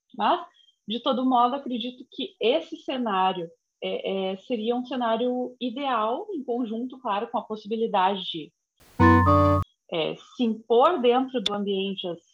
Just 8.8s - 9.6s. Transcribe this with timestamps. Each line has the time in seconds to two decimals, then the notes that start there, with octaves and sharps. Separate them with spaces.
9.00 F#2 B3 E4 A#5 C6 A6
9.26 D3 D5 C#6 D#6